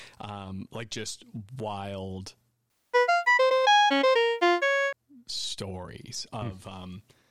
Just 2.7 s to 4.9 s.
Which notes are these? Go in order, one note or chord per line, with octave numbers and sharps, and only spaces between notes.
B4
F5
B5
C5
C5
G#5
C#4
C5
A#4
F4
C#5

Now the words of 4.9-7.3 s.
stories of mm. um,